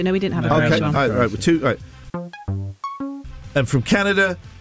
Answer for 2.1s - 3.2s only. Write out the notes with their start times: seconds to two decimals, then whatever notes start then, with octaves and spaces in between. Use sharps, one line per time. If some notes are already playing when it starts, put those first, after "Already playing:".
2.14 F3
2.33 G#5
2.48 G2
2.84 C#6
3.00 C#4